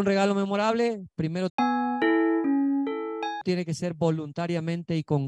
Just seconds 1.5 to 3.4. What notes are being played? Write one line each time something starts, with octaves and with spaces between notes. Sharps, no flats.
B3 G#5
E4 A4
C#4
E4 A4
G#5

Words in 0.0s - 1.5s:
un regalo memorable, primero